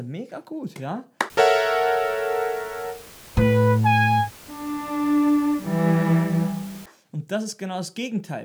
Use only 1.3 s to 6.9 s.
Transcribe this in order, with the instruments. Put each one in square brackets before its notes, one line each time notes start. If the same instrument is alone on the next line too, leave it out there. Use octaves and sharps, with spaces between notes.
[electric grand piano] A4 A#4 C#5 E5 F#5
[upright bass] A2 [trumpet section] B4
[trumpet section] G#5
[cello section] D4
E3 G3